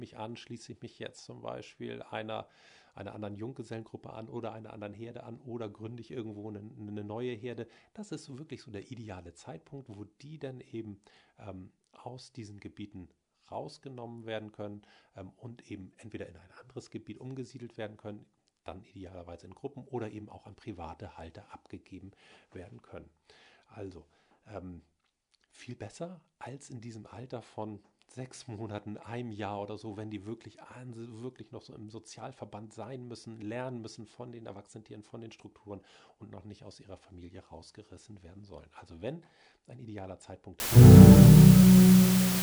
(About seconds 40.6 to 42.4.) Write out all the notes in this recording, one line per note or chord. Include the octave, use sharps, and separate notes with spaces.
B1 G2 B2 D3 D#3 F#3
F#3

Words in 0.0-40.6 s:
mich an, schließe ich mich jetzt zum Beispiel einer, einer anderen Junggesellengruppe an oder einer anderen Herde an oder gründe ich irgendwo eine, eine neue Herde. Das ist so wirklich so der ideale Zeitpunkt, wo die dann eben ähm, aus diesen Gebieten rausgenommen werden können ähm, und eben entweder in ein anderes Gebiet umgesiedelt werden können, dann idealerweise in Gruppen oder eben auch an private Halter abgegeben werden können. Also, ähm, viel besser als in diesem Alter von sechs Monaten, einem Jahr oder so, wenn die wirklich, wirklich noch so im Sozialverband sein müssen, lernen müssen von den Erwachsenen, von den Strukturen und noch nicht aus ihrer Familie rausgerissen werden sollen. Also wenn ein idealer Zeitpunkt